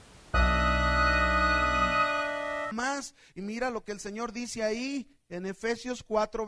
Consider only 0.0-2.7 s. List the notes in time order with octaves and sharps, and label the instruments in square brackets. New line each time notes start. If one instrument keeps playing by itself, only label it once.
[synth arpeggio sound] B1 [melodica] D4 D#5 E5 [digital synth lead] D#6 [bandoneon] F#6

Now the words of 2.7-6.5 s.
más. Y mira lo que el Señor dice ahí en Efesios 4,